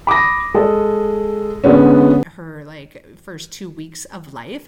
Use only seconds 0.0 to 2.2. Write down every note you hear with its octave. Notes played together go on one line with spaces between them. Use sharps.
B5 D6 D#6 A#6
G#3 A4 D#5
D3 G#3 B3 C#4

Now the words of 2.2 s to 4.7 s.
her like first two weeks of life.